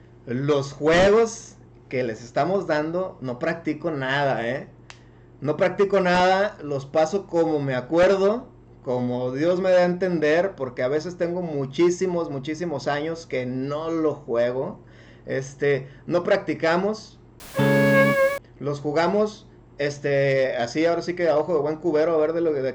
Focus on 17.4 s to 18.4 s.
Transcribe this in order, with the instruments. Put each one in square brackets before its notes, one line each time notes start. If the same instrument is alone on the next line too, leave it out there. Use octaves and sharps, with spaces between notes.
[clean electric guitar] C#3 G#3 A4 [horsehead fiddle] C#5